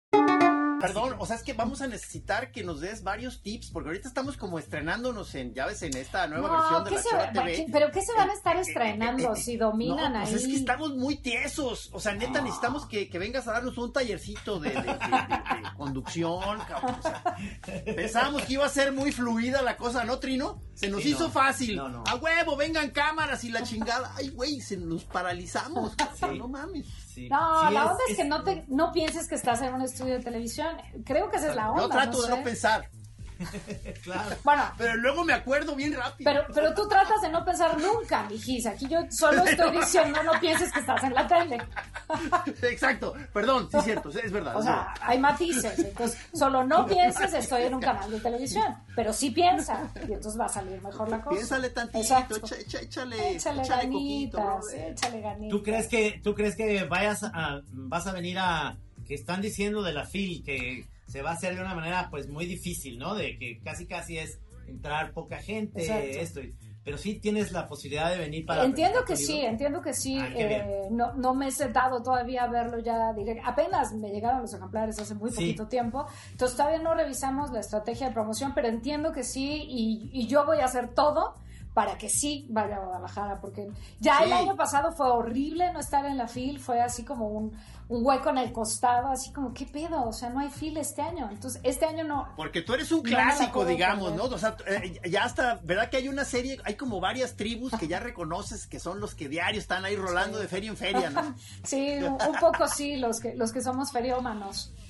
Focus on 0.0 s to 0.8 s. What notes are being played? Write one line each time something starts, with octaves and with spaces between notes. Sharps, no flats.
D4 G#4
F#4
F4